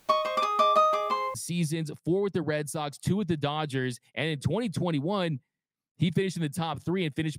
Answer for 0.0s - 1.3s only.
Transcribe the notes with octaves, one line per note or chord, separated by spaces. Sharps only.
D#5 C#6
C5 C#6
D6
G#4 D#6
D#5 D6
D#5 D#6
G#4 D6
C5 C6